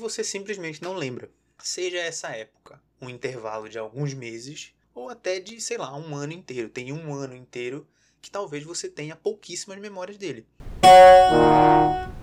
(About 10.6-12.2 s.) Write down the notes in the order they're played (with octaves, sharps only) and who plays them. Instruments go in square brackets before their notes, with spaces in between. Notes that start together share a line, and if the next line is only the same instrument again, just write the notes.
[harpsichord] F#4 [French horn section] C#5
[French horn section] A#2 D#3